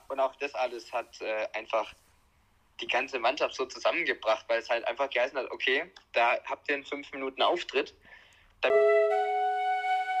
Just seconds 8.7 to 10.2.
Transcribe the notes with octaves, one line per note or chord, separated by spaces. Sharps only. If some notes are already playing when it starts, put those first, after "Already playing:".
Already playing: G#4 E5
F#5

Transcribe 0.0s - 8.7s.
und auch das alles hat äh, einfach die ganze Mannschaft so zusammengebracht, weil es halt einfach geheißen hat, okay, da habt ihr einen fünf Minuten Auftritt, da